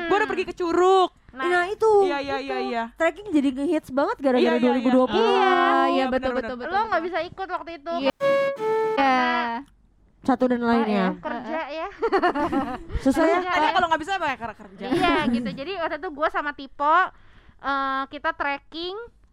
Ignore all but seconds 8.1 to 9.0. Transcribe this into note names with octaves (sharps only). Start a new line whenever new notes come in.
C#5
A4